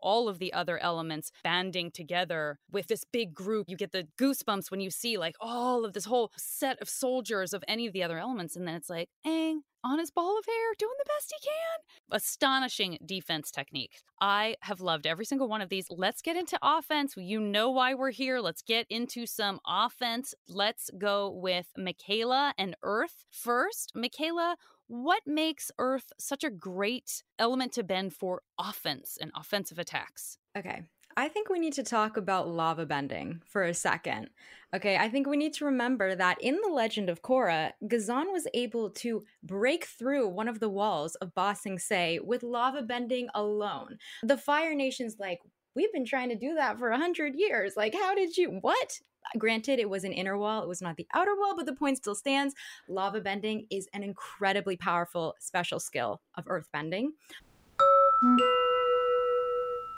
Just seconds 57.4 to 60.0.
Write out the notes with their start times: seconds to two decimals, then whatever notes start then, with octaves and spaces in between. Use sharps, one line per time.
57.80 C#5 E6
58.22 B3
58.39 B4 F7